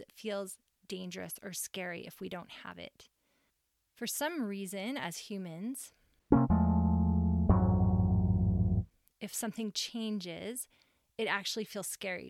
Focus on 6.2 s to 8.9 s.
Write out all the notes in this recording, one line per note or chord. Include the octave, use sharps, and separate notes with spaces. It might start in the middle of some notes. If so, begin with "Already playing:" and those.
C3 A#3 C#4
E2 F3 G#3 A3
A1 F2 G#2 F#3